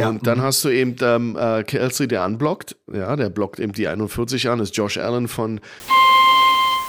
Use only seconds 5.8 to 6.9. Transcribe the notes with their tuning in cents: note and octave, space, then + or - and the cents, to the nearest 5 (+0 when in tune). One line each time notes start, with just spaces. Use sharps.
C6 +5